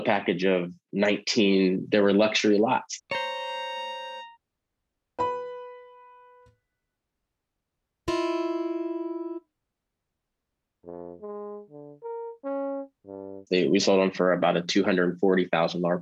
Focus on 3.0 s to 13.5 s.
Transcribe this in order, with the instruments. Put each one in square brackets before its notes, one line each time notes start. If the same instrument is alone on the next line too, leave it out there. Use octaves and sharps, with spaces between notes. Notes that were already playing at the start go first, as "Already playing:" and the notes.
[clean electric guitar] C5 C#5 [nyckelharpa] A#5
[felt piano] B4 B5
[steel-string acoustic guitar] E4 F4 D#5
[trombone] F2
G#3
D3
A#4
C#4
G2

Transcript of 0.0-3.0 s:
a package of 19 there were luxury lots.